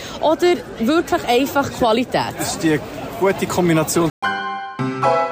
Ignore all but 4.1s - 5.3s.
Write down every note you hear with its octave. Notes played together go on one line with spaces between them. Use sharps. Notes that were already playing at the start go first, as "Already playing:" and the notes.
G5 C6 F#6 G6
C3
B4 C5 E5 G#5 C#6 E6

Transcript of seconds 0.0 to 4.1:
oder wirklich einfach Qualität? Das ist die gute Kombination